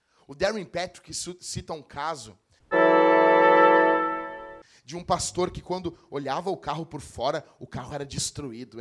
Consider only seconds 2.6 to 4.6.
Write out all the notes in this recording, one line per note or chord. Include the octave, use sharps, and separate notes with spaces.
E3 F#3 A#3 E4 A4